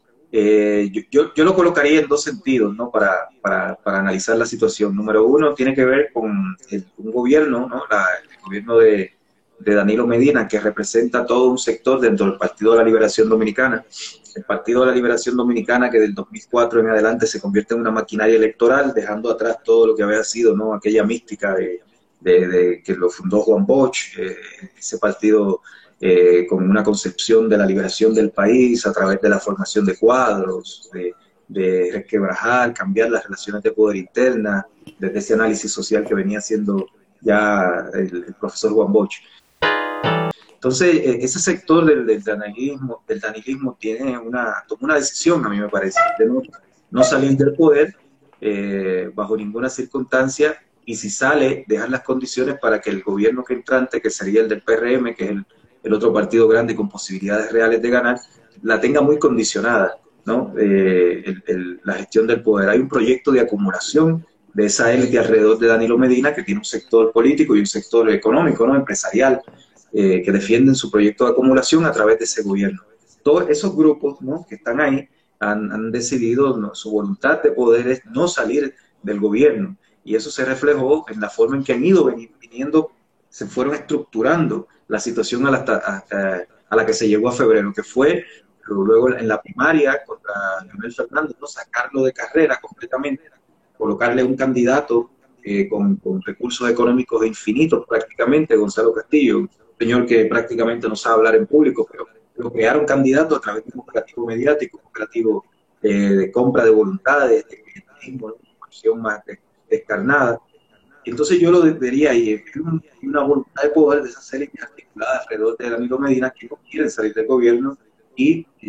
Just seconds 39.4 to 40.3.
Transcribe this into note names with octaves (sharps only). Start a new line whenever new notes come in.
D#4 F4 G#4 B4 D5
E3 F#3 G3 A4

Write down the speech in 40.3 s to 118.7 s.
Entonces, eh, ese sector del, del, danilismo, del danilismo tiene una, una decisión, a mí me parece, de no, salir del poder eh, bajo ninguna circunstancia y si sale, dejar las condiciones para que el gobierno que entrante, que sería el del PRM, que es el el otro partido grande con posibilidades reales de ganar, la tenga muy condicionada, ¿no? Eh, la gestión del poder. Hay un proyecto de acumulación de esa élite alrededor de Danilo Medina que tiene un sector político y un sector económico, ¿no? Empresarial, eh, que defienden su proyecto de acumulación a través de ese gobierno. Todos esos grupos, ¿no? Que están ahí han, decidido, su voluntad de poder no salir del gobierno. Y eso se reflejó en la forma en que han ido viniendo, se fueron estructurando la situación a la, a, la que se llegó a febrero, que fue luego en la primaria contra Leonel Fernández, ¿no? sacarlo de carrera completamente, colocarle un candidato eh, con, recursos económicos infinitos prácticamente, Gonzalo Castillo, un señor que prácticamente no sabe hablar en público, pero, pero crear un candidato a través de un operativo mediático, un operativo eh, de compra de voluntades, de clientelismo, una acción más descarnada. Entonces yo lo vería y una voluntad de poder de esas élites articuladas alrededor de Danilo Medina que no quieren salir del gobierno y,